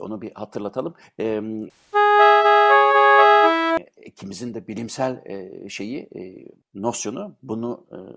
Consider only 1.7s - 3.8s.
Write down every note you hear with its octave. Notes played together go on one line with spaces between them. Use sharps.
G#4
E5
G#4
C#5
G#4
E5
E4